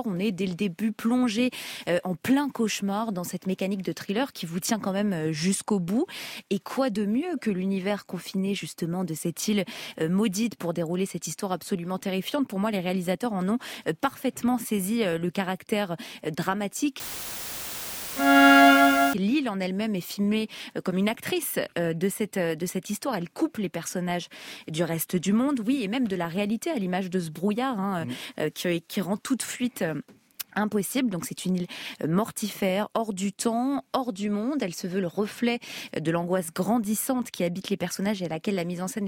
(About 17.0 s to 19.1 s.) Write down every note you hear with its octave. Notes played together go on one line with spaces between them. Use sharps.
C#4 F5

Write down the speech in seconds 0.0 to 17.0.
On est dès le début plongé en plein cauchemar dans cette mécanique de thriller qui vous tient quand même euh, jusqu'au bout. Et quoi de mieux que l'univers confiné justement de cette île euh, maudite pour dérouler cette histoire absolument terrifiante? Pour moi, les réalisateurs en ont euh, parfaitement saisi le caractère dramatique.